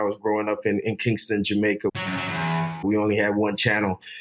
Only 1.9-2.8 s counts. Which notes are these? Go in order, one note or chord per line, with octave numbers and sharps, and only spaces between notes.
F#3
F#2
F#3
E2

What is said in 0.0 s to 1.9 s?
was growing up in, in Kingston, Jamaica.